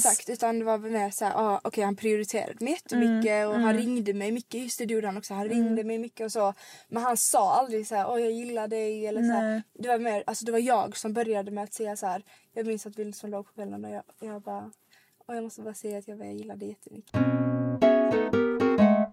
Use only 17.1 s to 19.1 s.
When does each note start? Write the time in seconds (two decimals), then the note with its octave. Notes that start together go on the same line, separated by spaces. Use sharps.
17.14 B2 C4 C#4
17.81 B3 C#4 F#4 G#4 C#5 E5
18.11 A3 B3 D#4 A4
18.33 B3 G4 A#4
18.60 C4 F#4 G#4 A#4
18.78 G#3 A3 E5 F#5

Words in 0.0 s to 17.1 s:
exakt, utan det var mer såhär, ah, okej han prioriterade mig jättemycket och han ringde mig mycket, just det, gjorde han också, han ringde mig mycket och så. Men han sa aldrig såhär, åh jag gillar dig eller såhär. Det var mer, alltså det var jag som började med att säga så här. jag minns att vi liksom låg på kvällen och jag, jag bara och jag måste bara säga att jag, gillar dig jättemycket.